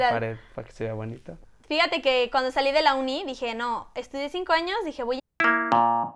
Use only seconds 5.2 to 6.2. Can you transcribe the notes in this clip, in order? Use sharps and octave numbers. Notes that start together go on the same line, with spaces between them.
A#3 E4
A#2